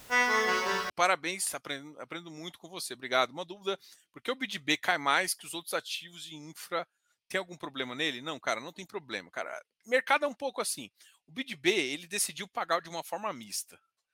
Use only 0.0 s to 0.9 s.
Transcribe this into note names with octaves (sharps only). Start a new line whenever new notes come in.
B3
A3
F#3
G3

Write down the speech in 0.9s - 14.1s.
Parabéns. Aprendo, aprendo muito com você. Obrigado. Uma dúvida: por que o BDB cai mais que os outros ativos de infra? Tem algum problema nele? Não, cara, não tem problema. Cara, mercado é um pouco assim. O BDB ele decidiu pagar de uma forma mista.